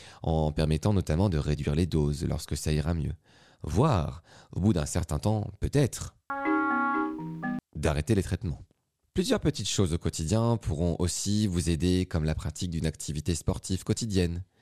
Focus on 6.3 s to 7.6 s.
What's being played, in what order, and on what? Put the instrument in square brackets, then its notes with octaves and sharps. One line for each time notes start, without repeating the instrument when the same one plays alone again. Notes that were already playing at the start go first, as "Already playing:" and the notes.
Already playing: [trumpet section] C#4
[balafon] D#4 G4
B3
D#4 G4
E3
G3 B3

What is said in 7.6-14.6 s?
d'arrêter les traitements. Plusieurs petites choses au quotidien pourront aussi vous aider comme la pratique d'une activité sportive quotidienne,